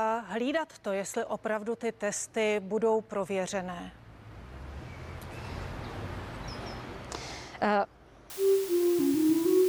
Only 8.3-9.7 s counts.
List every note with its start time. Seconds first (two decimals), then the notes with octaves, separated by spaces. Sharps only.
8.38 G4
8.69 F4
9.00 C#4
9.15 D#4
9.30 E4
9.46 F#4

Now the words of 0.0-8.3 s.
hlídat to, jestli opravdu ty testy budou prověřené? Uh,